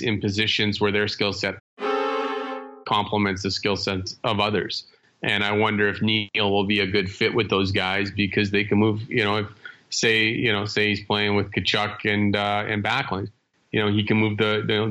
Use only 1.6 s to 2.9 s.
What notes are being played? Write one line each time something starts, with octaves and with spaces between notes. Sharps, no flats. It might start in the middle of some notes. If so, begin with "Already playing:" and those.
C4 C#4 G#4 A4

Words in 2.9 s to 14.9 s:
complements the skill sets of others. And I wonder if Neal will be a good fit with those guys because they can move. You know, if say you know say he's playing with Tkachuk and uh, and Backlund, you know he can move the, the